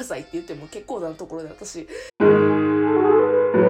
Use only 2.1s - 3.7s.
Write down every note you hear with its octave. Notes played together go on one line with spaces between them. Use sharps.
G#2 D#3 G#3 G#4
G#4
A4
F#4
G#4
A4
B4
B4
A2 F#3 B4